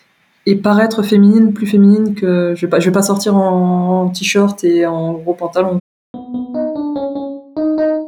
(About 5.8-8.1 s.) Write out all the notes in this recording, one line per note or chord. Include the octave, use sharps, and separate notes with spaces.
B3
B3
D#4
D4
C#4
C#4
D#4
D#4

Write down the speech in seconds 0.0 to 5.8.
et paraître féminine, plus féminine que je vais pas, je vais pas sortir en, t-shirt et en gros pantalon.